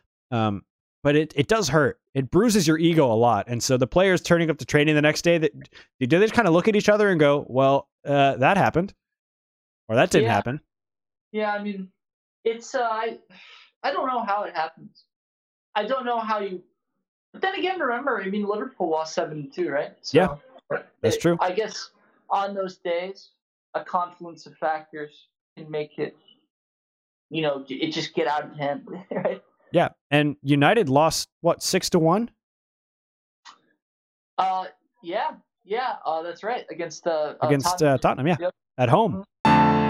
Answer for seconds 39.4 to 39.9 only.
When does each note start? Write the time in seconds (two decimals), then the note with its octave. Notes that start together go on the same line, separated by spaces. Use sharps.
39.45 F2 D3 A3 A5